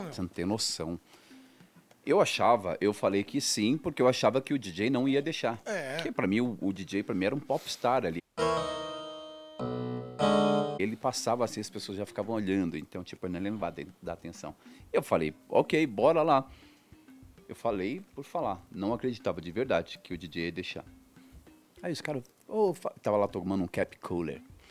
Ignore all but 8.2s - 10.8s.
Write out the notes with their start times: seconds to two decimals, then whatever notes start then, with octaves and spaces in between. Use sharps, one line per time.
8.38 E3 A#4 C5 C#5
8.57 D#4
9.60 B1
10.19 D3 G#3 C#4 D#4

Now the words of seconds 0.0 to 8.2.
Você não tem noção. Eu achava, eu falei que sim, porque eu achava que o DJ não ia deixar. É. Porque pra mim, o, o DJ pra mim era um popstar ali.